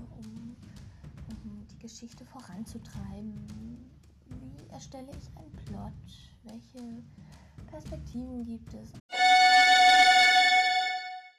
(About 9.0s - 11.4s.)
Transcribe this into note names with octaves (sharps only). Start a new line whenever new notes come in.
F#5 A6 C#7